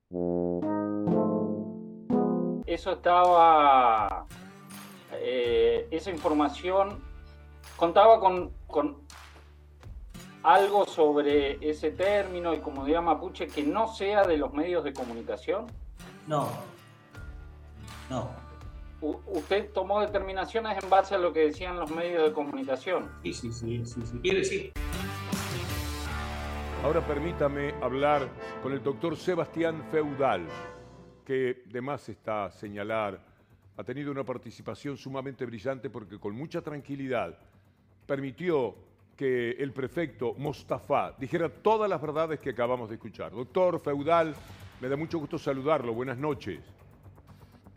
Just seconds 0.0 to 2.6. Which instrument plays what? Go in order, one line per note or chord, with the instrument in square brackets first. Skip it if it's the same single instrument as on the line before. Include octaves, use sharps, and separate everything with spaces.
[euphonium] F2
[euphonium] G#2 [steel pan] D#4
[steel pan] F3 A3
[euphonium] F3 [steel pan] G#3 B3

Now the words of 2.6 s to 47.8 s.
eso estaba, esa información contaba con, con algo sobre ese término y comunidad mapuche que no sea de los medios de comunicación. No, no. U- ¿Usted tomó determinaciones en base a lo que decían los medios de comunicación? Sí, sí, sí, sí, si quiere, sí. Ahora permítame hablar con el doctor Sebastián Feudal, que de más está señalar, ha tenido una participación sumamente brillante porque con mucha tranquilidad permitió que el prefecto Mostafa dijera todas las verdades que acabamos de escuchar. Doctor Feudal, me da mucho gusto saludarlo. Buenas noches.